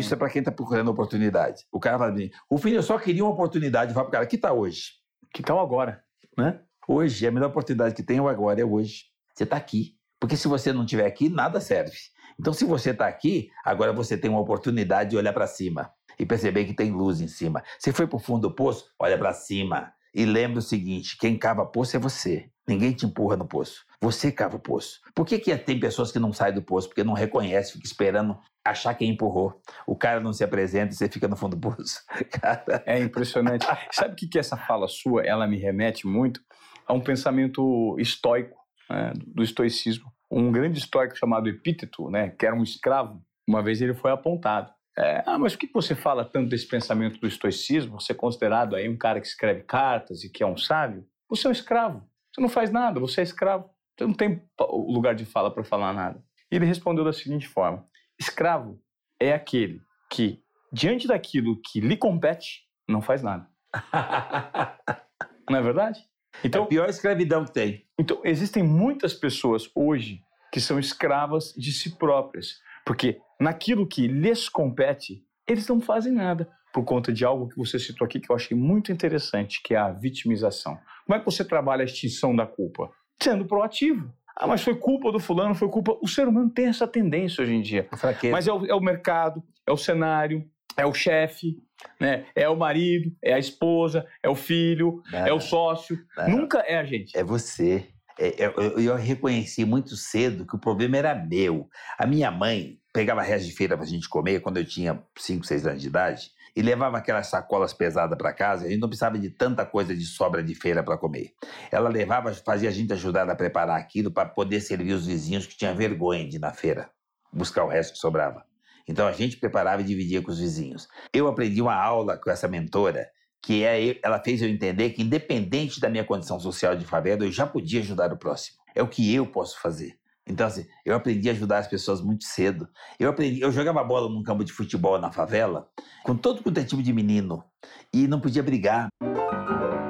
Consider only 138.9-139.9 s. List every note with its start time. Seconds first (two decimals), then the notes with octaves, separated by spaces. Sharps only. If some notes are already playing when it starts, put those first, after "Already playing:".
139.01 B2 D4 D#4 G4
139.15 A4 C5 F5 A5
139.28 G1 D#6
139.46 G1 E2 A2 G3 D#6 F6
139.59 F#3 D4 A4 B4 C5
139.71 G#1 D4 F#4